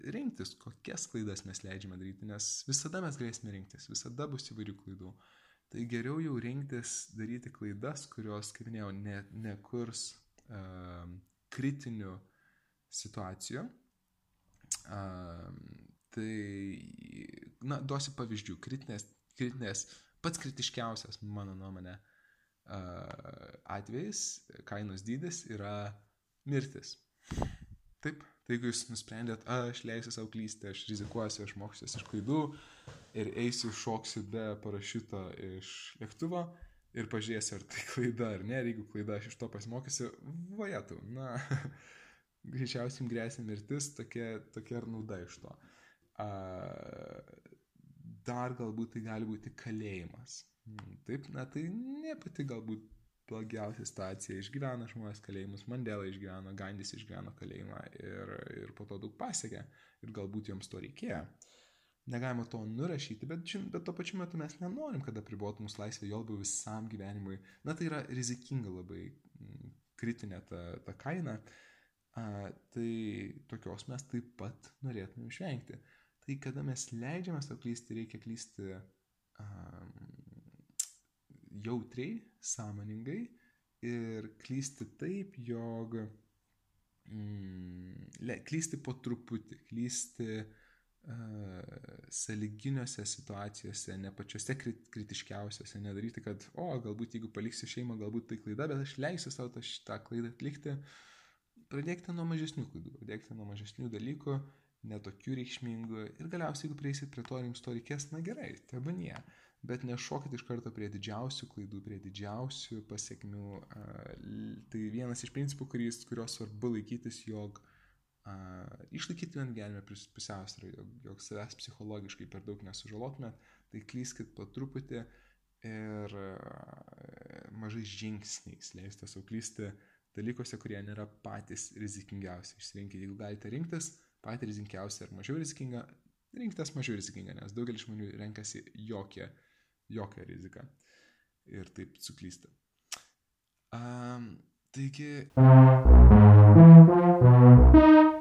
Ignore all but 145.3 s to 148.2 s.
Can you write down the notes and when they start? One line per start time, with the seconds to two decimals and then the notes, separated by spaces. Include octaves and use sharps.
145.37 C3
145.85 B1
146.10 G#2
146.55 E3
146.88 F3
147.21 B2
147.57 B1
147.74 D#4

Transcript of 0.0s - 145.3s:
rinktis, kokias klaidas mes leidžiame daryti, nes visada mes galėsime rinktis, visada bus įvairių klaidų. Tai geriau jau rinktis daryti klaidas, kurios, kaip minėjau, ne, nekurs kritinių situacijų. Tai, na, duosiu pavyzdžių. Kritinės, kritinės, pats kritiškiausias, mano nuomonė, atvejis, kainos dydis yra mirtis. Taip, tai jeigu jūs nusprendėt, aš leisiu savo klysti, aš rizikuosiu, aš mokysiuosi iš klaidų ir eisiu šoksiu be parašyto iš lėktuvo, ir pažiūrėsiu, ar tai klaida ar ne, ir jeigu klaida aš iš to pasimokysiu, vajetų, na, greičiausiai grėsia mirtis, tokia, tokia ir nauda iš to. A, dar galbūt tai gali būti kalėjimas. Hmm, taip, na tai ne pati galbūt blogiausia situacija. Išgyvena žmonės kalėjimus, Mandela išgyveno, Gandis išgyveno kalėjimą ir, ir po to daug pasiekė ir galbūt joms to reikėjo. negalima to nurašyti, bet, bet tuo pačiu metu mes nenorim, kad apribotų mūsų laisvę jo labiau visam gyvenimui. Na tai yra rizikinga labai mm, kritinė ta, ta kaina. A, tai tokios mes taip pat norėtume išvengti. Tai kada mes leidžiame savo klysti, reikia klysti um, jautriai, sąmoningai ir klysti taip, jog mm, le, klysti po truputį, klysti uh, saliginiuose situacijose, ne pačiose krit, kritiškiausiose, nedaryti, kad, o, galbūt jeigu paliksiu šeimą, galbūt tai klaida, bet aš leisiu savo tą, tą klaidą atlikti. Pradėkite nuo mažesnių klaidų, pradėkite nuo mažesnių dalykų, netokių reikšmingų ir galiausiai, jeigu prieisit prie to ir jums to reikės, na gerai, tebanie. Bet nešokit iš karto prie didžiausių klaidų, prie didžiausių pasiekmių. Tai vienas iš principų, kuris, kurios svarbu laikytis, jog išlaikytumėt gyvenime pusiausvyrą, jog, jog savęs psichologiškai per daug nesužalotumėt, tai klyskit po truputį ir mažais žingsniais leisti savo klysti dalykuose, kurie nėra patys rizikingiausi. Išsirinkite, jeigu galite rinktis patį rizikingiausią ar mažiau rizikingą, rinkitės mažiau rizikingą, nes daugelis žmonių renkasi jokią jokią riziką ir taip suklysti. Um, taigi,